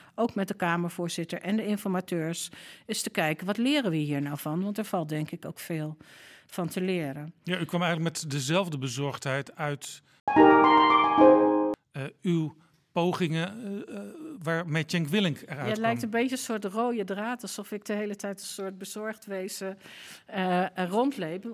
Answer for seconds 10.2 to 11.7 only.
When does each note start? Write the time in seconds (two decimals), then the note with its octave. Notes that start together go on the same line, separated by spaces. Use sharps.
10.28 G#5
10.36 D#4 G4 A#4 A#5
10.50 D6
10.64 C6
10.70 A#5
10.77 C6
10.90 D6
11.04 G#5
11.18 D#4 G#4 C5 G#5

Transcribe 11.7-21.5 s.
eh, uw pogingen eh, eh, waarmee Cenk Willink eruit Ja, het kwam. lijkt een beetje een soort rode draad, alsof ik de hele tijd een soort bezorgd wezen eh, rondleep.